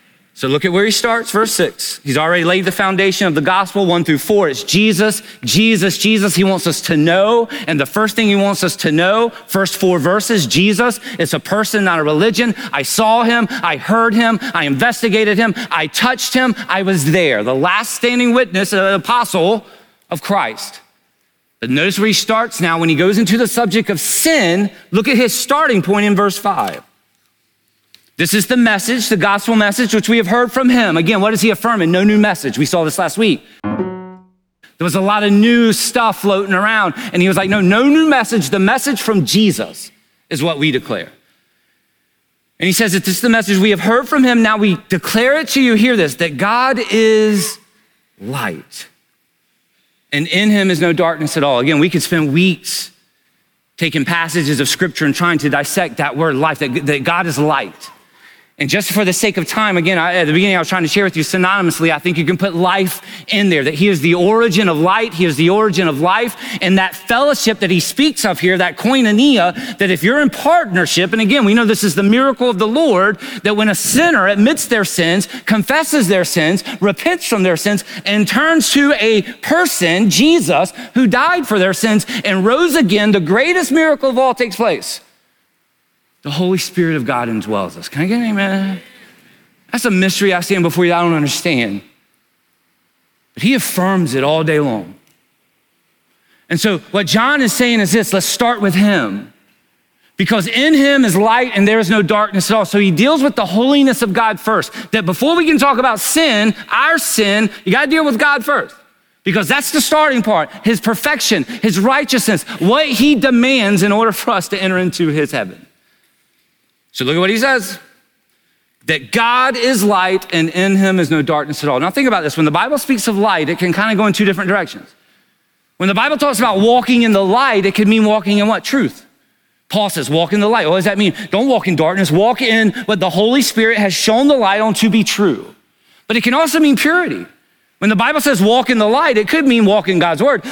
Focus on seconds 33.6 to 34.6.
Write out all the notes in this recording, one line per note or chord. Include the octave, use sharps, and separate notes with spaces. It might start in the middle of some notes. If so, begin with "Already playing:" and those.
G#2
A2
F#3